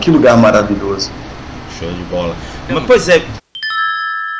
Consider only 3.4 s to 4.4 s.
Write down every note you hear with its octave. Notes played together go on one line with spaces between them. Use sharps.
G7
A6
E6
G#6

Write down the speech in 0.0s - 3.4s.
Que lugar maravilhoso. Show de bola. Mas, pois é,